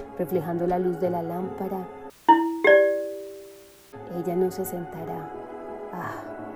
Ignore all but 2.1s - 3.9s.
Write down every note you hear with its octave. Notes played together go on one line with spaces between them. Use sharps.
E4
G4 D5